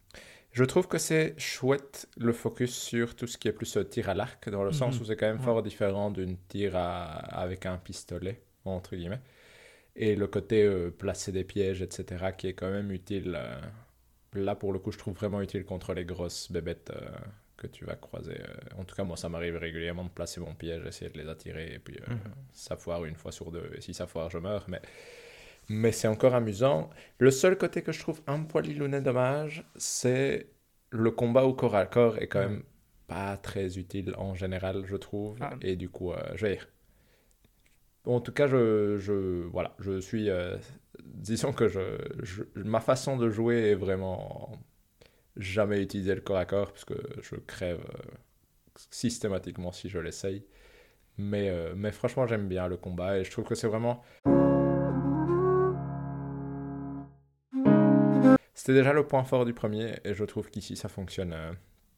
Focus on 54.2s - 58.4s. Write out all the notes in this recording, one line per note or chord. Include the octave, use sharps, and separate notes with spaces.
C#2 C#3 F3 C#5
C4
C#4
D#4
F4
F#4
C4
C#3 G#3 C#4 D#4
C#4
C4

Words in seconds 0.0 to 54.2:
je trouve que c'est chouette le focus sur tout ce qui est plus euh, tir à l'arc, dans le sens Mhm. où c'est quand même Ouais. fort différent d'une tir à- avec un pistolet, entre guillemets. Et le côté euh, placer des pièges, etc., qui est quand même utile. euh, Là, pour le coup, je trouve vraiment utile contre les grosses bébêtes que tu vas croiser. euh. En tout cas, moi, ça m'arrive régulièrement de placer mon piège, essayer de les attirer, et puis euh, Mhm. ça foire une fois sur deux. Et si ça foire, je meurs, mais... Mais c'est encore amusant. Le seul côté que je trouve un poil illuné dommage, c'est le combat au corps à corps est quand Ouais. même pas très utile en général, je trouve. Ah. Et du coup, euh, je vais dire. En tout cas, je, je, voilà, je suis. euh, disons que je, je- ma façon de jouer est vraiment jamais utiliser le corps à corps, parce que je crève euh, systématiquement si je l'essaye. Mais, euh, mais franchement, j'aime bien le combat et je trouve que c'est vraiment.